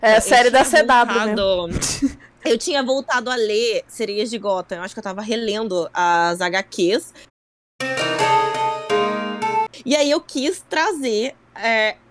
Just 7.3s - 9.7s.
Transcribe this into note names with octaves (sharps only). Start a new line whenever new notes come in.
C4
E3 D#4 A#4
G#4 A4 D5 D#5
D#5
G#3 A#3 D#4
A4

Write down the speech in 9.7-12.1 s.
E aí eu quis trazer é,